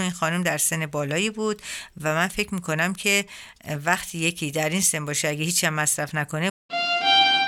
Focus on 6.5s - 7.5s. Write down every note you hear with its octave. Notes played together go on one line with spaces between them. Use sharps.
F5
G5